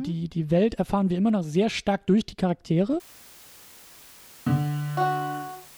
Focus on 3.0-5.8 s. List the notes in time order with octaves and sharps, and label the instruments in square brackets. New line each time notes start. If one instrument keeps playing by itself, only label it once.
[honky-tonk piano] D3
[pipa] F#4